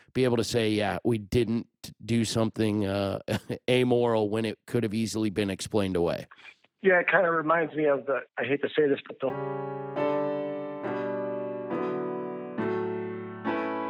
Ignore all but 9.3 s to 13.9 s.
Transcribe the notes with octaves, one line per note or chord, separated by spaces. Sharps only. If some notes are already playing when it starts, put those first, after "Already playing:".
Already playing: C#3 G3 C#4 G4
D3 G3 D4 A4
B2 G3 D4 F#4
D3 F#3 B3 E4
A2 F#3 A3
A3 C#4 E4 B4